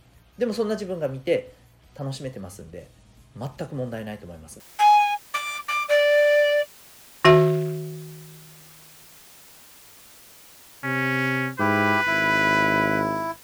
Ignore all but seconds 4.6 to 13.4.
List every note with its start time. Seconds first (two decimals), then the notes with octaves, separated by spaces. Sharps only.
4.79 G#5
5.34 D6
5.68 D6
5.88 D5
7.25 D#3 F#4 E5
10.84 C3 C#4
11.59 G#2 E4 G4 B4
12.07 G#1 E4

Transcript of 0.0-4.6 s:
でもそんな自分が見て楽しめてますんで、全く問題ないと思います。